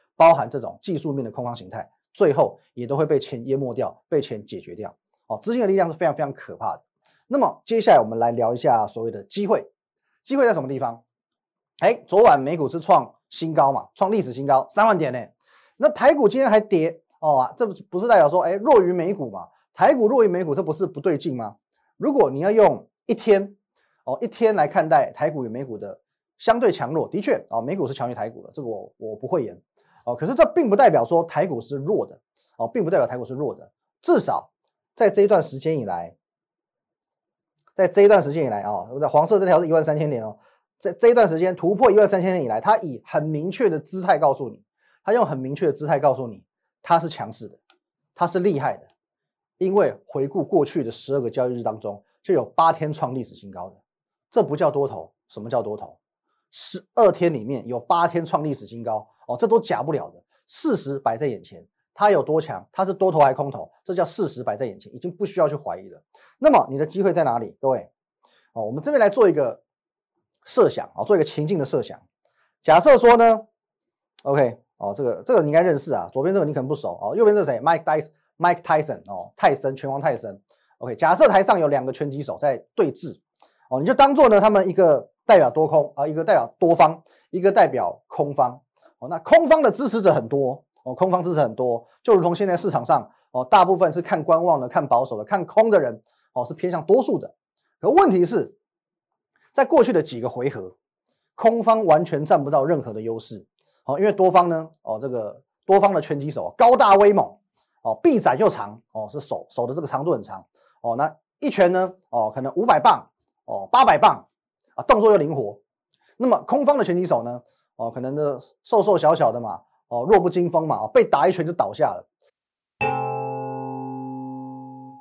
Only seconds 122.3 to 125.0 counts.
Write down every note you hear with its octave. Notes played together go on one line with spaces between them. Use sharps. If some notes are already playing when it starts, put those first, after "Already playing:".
C3 C4 A4 G#5 E7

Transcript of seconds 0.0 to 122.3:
包含这种技术面的空方形态，最后也都会被钱淹没掉，被钱解决掉。哦，资金的力量是非常非常可怕的。那么接下来我们来聊一下所谓的机会，机会在什么地方？哎，昨晚美股是创新高嘛，创历史新高三万点呢。那台股今天还跌哦，这不不是代表说哎弱于美股嘛？台股弱于美股，这不是不对劲吗？如果你要用一天哦一天来看待台股与美股的相对强弱，的确啊，美股是强于台股的，这个我我不会言哦。可是这并不代表说台股是弱的哦，并不代表台股是弱的。至少在这一段时间以来，在这一段时间以来啊，我在黄色这条是一万三千点哦，在这一段时间突破一万三千点以来，它以很明确的姿态告诉你，它用很明确的姿态告诉你，它是强势的，它是厉害的。因为回顾过去的十二个交易日当中，就有八天创历史新高的，这不叫多头。什么叫多头？十二天里面有八天创历史新高哦，这都假不了的。事实摆在眼前，它有多强？它是多头还是空头？这叫事实摆在眼前，已经不需要去怀疑了。那么你的机会在哪里？各位哦，我们这边来做一个设想啊，做一个情境的设想。假设说呢，OK 哦，这个这个你应该认识啊，左边这个你可能不熟哦，右边这是谁？Mike Tyson，Mike Tyson 哦，泰森，拳王泰森。OK，假设台上有两个拳击手在对峙，哦，你就当做呢，他们一个代表多空啊，一个代表多方，一个代表空方。哦，那空方的支持者很多哦，空方支持很多，就如同现在市场上哦，大部分是看观望的、看保守的、看空的人哦，是偏向多数的。可问题是，在过去的几个回合，空方完全占不到任何的优势。哦，因为多方呢，哦，这个多方的拳击手高大威猛。哦，臂展又长哦，是手手的这个长度很长哦。那一拳呢？哦，可能五百磅哦，八百磅啊，动作又灵活。那么空方的拳击手呢？哦，可能的瘦瘦小小的嘛，哦，弱不禁风嘛，哦，被打一拳就倒下了。